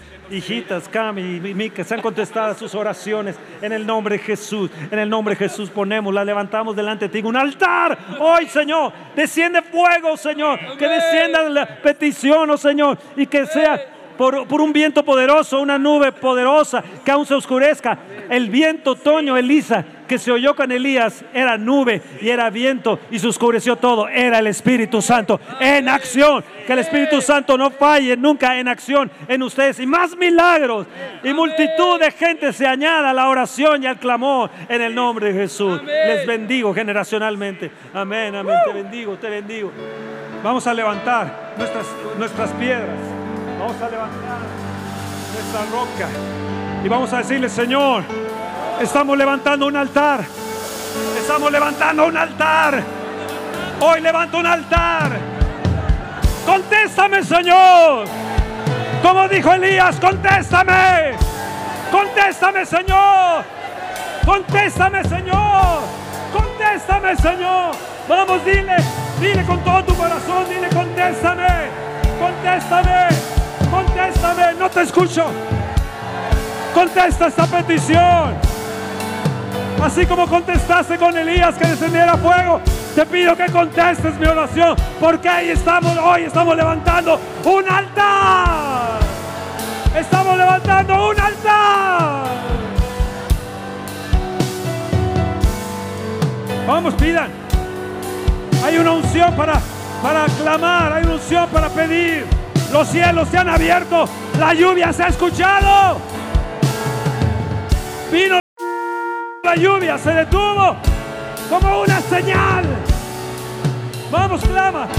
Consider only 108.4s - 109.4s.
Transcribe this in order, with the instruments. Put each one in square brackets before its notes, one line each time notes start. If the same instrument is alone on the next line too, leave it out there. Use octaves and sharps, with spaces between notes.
[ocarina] F4 [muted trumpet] A#4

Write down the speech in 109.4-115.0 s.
la lluvia, se detuvo como una señal. Vamos, clama.